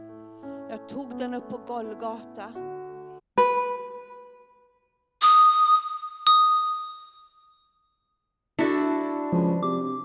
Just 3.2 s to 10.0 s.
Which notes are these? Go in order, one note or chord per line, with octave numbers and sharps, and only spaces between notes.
B4
D#6
D#6
D4 E4 F#4 A4
C#2 F3
C3 D6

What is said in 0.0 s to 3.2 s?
Jag tog den upp på Golgata.